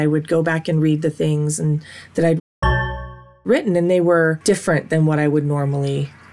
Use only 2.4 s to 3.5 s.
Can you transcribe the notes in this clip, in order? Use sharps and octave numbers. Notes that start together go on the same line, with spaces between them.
B1 C#5 A5 G6